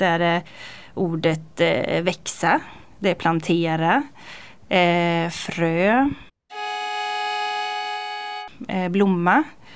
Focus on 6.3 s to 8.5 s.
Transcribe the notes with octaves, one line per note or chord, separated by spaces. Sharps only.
G#4 F#5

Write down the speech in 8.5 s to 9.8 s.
eh, blomma.